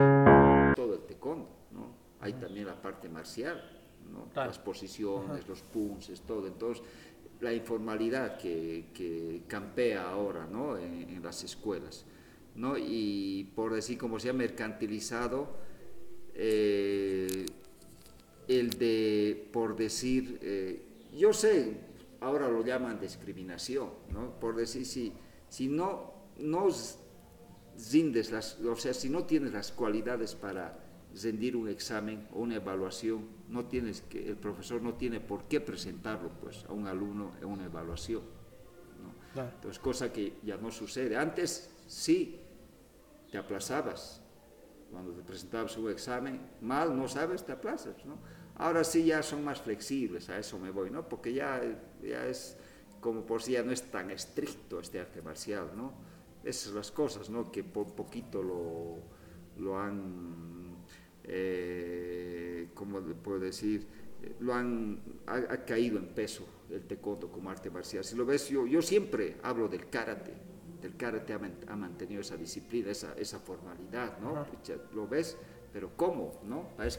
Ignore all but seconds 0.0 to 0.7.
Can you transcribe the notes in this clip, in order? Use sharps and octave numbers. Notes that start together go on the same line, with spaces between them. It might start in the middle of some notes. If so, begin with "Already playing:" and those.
Already playing: C#3
C#2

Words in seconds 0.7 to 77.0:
todo el taekwondo. ¿no? Hay también la parte marcial, las posiciones, los punches, todo. Entonces, la informalidad que, campea ahora ¿no? en, las escuelas. ¿No? Y por decir, como se ha mercantilizado, eh, el de, por decir, eh, yo sé, ahora lo llaman discriminación, ¿no? por decir, si, si no, no rindes las, o sea, si no tienes las cualidades para rendir un examen o una evaluación, no tienes que, el profesor no tiene por qué presentarlo pues, a un alumno en una evaluación. ¿no? Entonces, cosa que ya no sucede. Antes sí, te aplazabas. Cuando te presentabas un examen, mal, no sabes, te aplazas. Ahora sí ya son más flexibles, a eso me voy, ¿no? porque ya, ya es como por si ya no es tan estricto este arte marcial. ¿no? Esas son las cosas ¿no? que por poquito lo, lo han eh, como puedo decir, lo han, ha, caído en peso el taekwondo como arte marcial. Si lo ves, yo, yo siempre hablo del karate, del karate ha, mantenido esa disciplina, esa, esa formalidad, ¿no? Lo ves, pero ¿cómo? ¿no? Parece